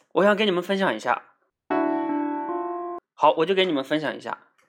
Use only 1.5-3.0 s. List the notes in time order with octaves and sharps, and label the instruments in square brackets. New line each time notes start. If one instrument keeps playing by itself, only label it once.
[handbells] D4 [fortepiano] E4 F#4
[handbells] D4
F4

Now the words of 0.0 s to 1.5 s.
我想给你们分享一下。